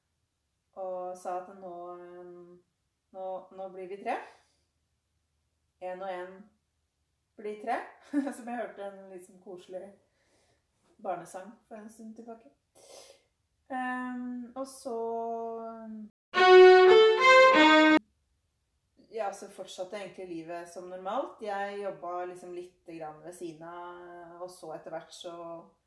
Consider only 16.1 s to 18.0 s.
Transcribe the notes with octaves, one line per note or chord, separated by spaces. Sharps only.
F#4
A4
C5
D#4